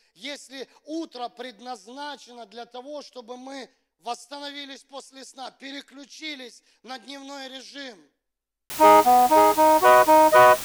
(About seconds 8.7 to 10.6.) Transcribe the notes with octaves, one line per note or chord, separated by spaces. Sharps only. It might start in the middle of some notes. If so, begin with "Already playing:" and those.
D#4 G#4
B3
D#4
G#4
D#4
F#4 B4 D#5
D#4
F#4 B4 D#5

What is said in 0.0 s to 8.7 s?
Если утро предназначено для того, чтобы мы восстановились после сна, переключились на дневной режим,